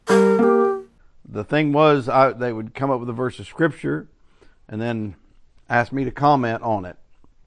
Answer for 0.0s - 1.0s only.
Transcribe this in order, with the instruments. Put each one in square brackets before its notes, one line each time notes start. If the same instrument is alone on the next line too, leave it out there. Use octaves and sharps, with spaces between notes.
[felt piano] G3 [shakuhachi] A#4
[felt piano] A#3 [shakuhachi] A#4
[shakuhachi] G4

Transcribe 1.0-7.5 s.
the thing was, I, they would come up with a verse of scripture and then ask me to comment on it.